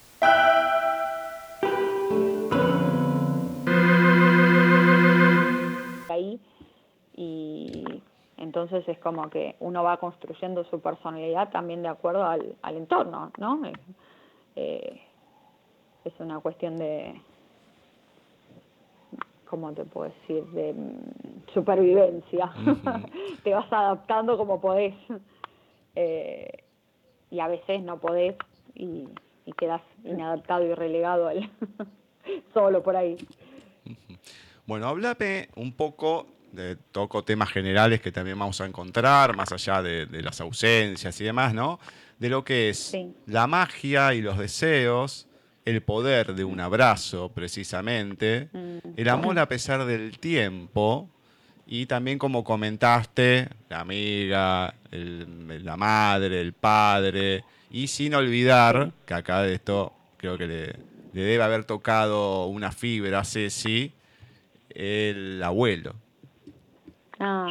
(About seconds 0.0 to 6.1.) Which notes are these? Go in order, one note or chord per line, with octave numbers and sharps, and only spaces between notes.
E5 G5 E6 F#6
G4 B4
A3 D4
F2 D3 B3 C#4 B4
F3 B3 C5